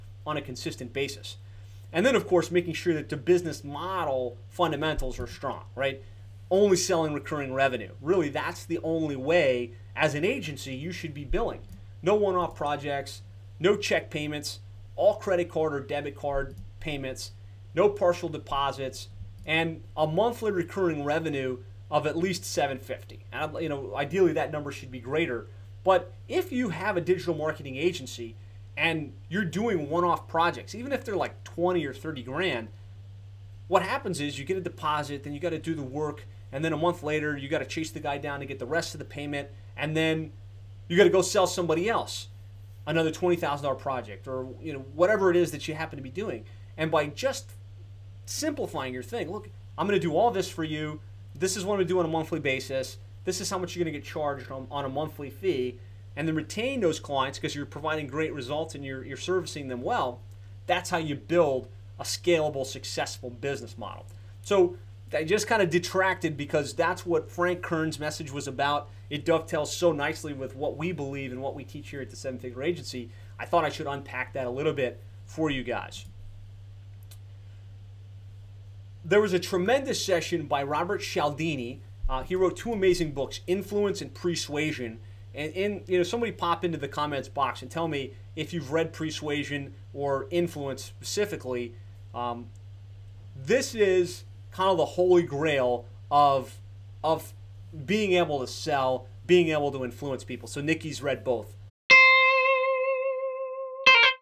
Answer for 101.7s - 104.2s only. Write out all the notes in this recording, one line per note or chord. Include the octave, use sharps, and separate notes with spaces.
C5
C5
A#4
C5